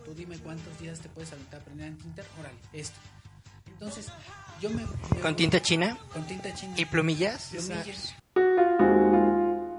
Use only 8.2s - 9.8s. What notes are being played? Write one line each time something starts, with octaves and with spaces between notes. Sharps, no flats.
F#4
F4
D#2 D#3 G#3 C4 F#4
F4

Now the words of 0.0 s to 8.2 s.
Tú dime cuántos días te puedes aventar a aprender a entintar, órale, esto. Entonces, yo me... me- ¿Con tinta china? Con tinta china. ¿Y plumillas? Plumillas.